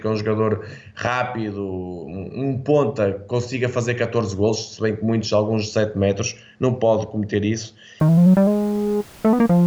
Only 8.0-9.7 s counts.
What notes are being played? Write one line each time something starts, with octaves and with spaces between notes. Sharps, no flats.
D#3
E3
F3
F#3
G3
G#3
A3
B3
A#3
F3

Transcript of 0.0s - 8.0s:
que é um jogador rápido, um ponta, consiga fazer 14 gols, se bem que muitos, alguns de 7 metros, não pode cometer isso.